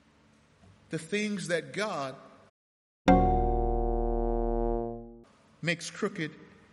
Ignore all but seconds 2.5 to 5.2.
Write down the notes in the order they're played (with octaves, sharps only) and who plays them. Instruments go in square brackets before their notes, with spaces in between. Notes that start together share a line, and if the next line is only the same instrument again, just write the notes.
[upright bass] D#1 [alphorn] A#2 [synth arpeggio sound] F#3 C#4 C5 [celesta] F#4 F#5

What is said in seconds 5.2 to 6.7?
makes crooked